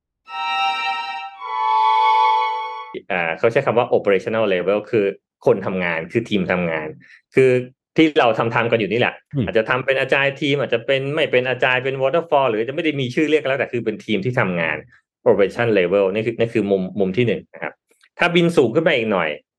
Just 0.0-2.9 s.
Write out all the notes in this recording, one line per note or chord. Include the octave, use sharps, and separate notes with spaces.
G5 A#5 E6
A4 B4 B5 C#6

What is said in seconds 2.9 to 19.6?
อ่าเขาใช้คำว่า operational level คือ คนทำงานคือทีมทำงานคือ ที่เราทำทำกันอยู่นี่แหละอืมอาจจะทำเป็น agile team อาจจะเป็นไม่เป็น agile เป็น waterfall หรือจะไม่ได้มีชื่อเรียกก็แล้วแต่คือเป็นทีมที่ทำงาน operation level นี่คือนี่คือมุมมุมที่หนึ่งนะครับ ถ้าบินสูงขึ้นไปอีกหน่อย